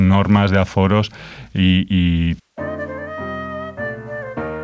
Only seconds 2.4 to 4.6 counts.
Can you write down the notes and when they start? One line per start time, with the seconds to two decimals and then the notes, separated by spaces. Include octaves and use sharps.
2.57 F2 D3 A3 C4 D#4 D5
2.68 D#5
2.78 D5
2.87 C5
2.98 D5
3.07 D#5
3.18 F2 C3 G3
3.77 C2 A#2 A3 D5
4.07 D5
4.23 C5
4.37 D#2 D#3 A#3 D#4 A#4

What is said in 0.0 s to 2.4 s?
normas de aforos y, y